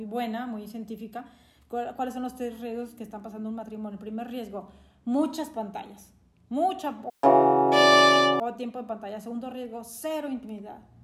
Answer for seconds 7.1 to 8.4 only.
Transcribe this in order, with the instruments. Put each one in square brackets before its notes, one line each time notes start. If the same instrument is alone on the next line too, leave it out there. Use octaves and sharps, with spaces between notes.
[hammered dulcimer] C#3 E3 F#4
[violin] D5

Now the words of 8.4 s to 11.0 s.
tiempo de pantalla. Segundo riesgo, cero intimidad.